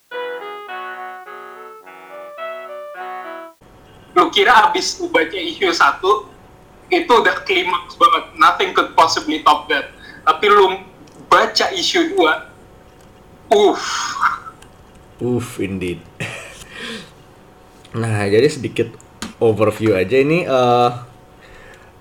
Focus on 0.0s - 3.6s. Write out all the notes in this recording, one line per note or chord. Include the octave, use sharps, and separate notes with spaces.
F#2 E3 B4
G#4
B2 F#3 F#4
F#4
B2 F#3 G#4
A4
F#2 E3
D5
B2 F#3 E5
D5
B2 F#3 F#4
E4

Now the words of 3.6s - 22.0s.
Lu kira abis lu baca isu satu itu udah klimaks banget. Nothing could possibly top that. Tapi lu baca isu dua, uff. Uff, indeed. nah, jadi sedikit overview aja ini eh